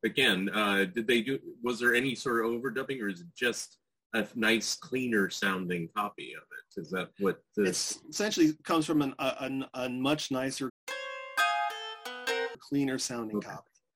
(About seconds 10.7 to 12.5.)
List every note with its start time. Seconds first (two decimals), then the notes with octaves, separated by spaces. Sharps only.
10.88 C5 C#5
11.37 F5 G#5 D#6 G6
11.70 A4
12.05 B3
12.27 C4 A#4 F#5